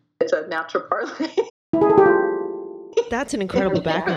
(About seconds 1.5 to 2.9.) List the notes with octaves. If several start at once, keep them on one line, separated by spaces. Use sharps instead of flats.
E4
G#4
A4
G4
F4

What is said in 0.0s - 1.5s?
it's a natural parlay.